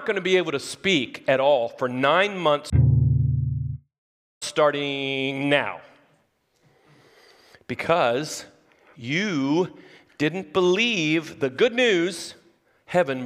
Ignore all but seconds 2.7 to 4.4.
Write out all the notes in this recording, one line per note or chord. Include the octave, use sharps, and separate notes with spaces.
E2 A#2 C#3